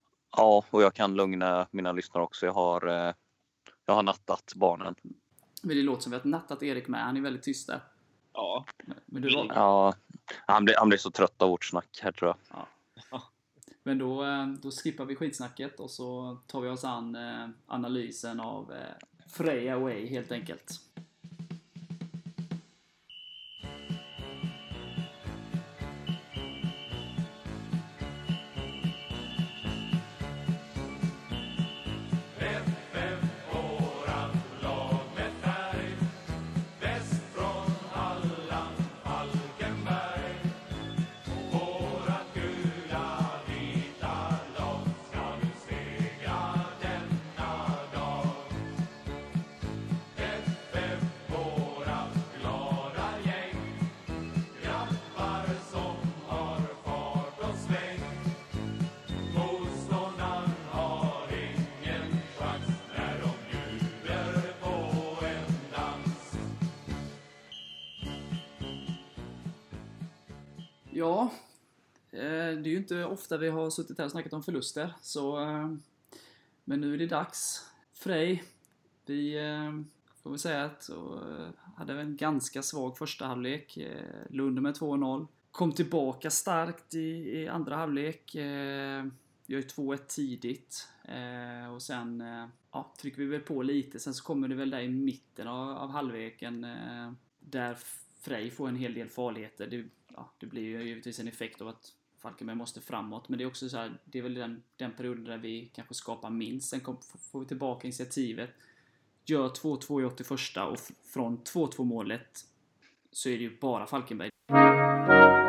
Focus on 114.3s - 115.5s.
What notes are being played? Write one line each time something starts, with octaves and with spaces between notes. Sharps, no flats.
C#3 A#3 D#4
F#2 F#3 D#4 A#4